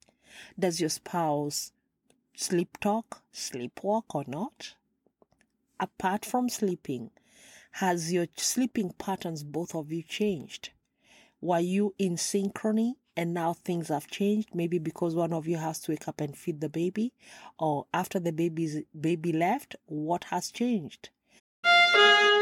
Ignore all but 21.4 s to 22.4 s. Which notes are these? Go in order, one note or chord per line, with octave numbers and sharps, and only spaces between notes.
F5
G#4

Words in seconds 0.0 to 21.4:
Does your spouse sleep talk, sleepwalk or not? Apart from sleeping, has your sleeping patterns, both of you, changed? Were you in synchrony and now things have changed? Maybe because one of you has to wake up and feed the baby, or after the baby's baby left, what has changed?